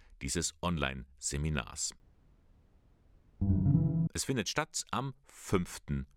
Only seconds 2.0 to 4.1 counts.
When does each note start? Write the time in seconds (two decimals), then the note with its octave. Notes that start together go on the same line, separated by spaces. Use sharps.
3.41 G2
3.49 F#2
3.58 D#3
3.66 C#3
3.74 E3